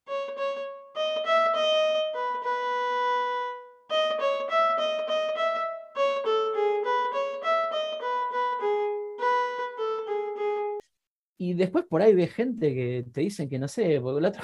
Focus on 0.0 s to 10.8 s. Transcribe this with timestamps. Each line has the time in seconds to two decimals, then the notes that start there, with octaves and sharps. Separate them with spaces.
0.08 C#5
0.38 C#5
0.96 D#5
1.26 E5
1.55 D#5
2.14 B4
2.43 B4
3.90 D#5
4.20 C#5
4.50 E5
4.79 D#5
5.09 D#5
5.37 E5
5.96 C#5
6.26 A4
6.55 G#4
6.85 B4
7.14 C#5
7.43 E5
7.72 D#5
8.01 B4
8.32 B4
8.61 G#4
9.20 B4
9.78 A4
10.08 G#4
10.37 G#4